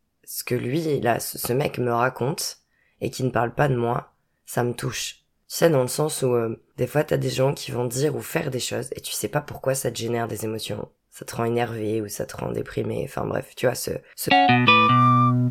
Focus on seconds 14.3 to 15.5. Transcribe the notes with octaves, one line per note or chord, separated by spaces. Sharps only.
C#4 F#5
B2
A2 B4 D6
B2